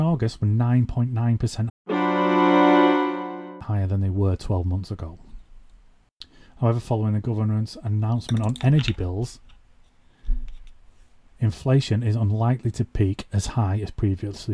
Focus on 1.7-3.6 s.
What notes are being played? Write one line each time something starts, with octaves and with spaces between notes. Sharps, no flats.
F#3 D4 F4 C5 F#5 B5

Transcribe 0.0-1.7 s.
August were 9.9%